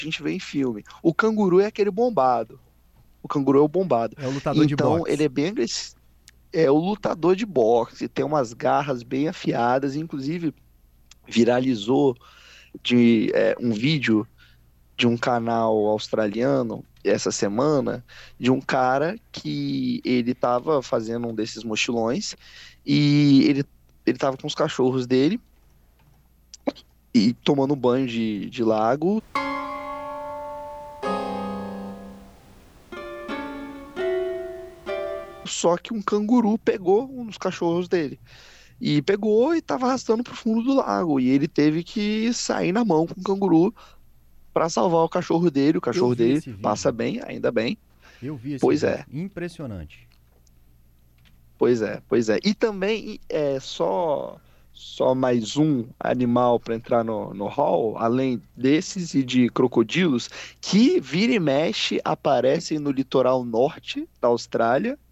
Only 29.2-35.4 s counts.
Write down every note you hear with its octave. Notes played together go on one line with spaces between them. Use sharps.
C#4 D4 C6 C#6
G2 C3 G#4 C#5 D#6
F4 D5
C#4 D4 A4 C#5
F4 F#4 E5
F4 G4 D5 E5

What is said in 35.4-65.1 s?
só que um canguru pegou um dos cachorros dele e pegou e estava arrastando para o fundo do lago. E ele teve que sair na mão com o canguru para salvar o cachorro dele. O cachorro dele passa bem, ainda bem. Eu vi esse Pois vídeo. é. Impressionante. Pois é, pois é. E também é só só mais um animal para entrar no, no hall, além desses e de crocodilos, que vira e mexe aparecem no litoral norte da Austrália,